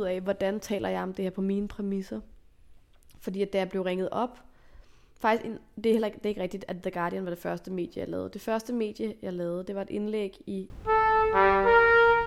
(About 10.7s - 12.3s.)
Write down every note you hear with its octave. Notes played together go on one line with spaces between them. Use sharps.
A4
G3
A#4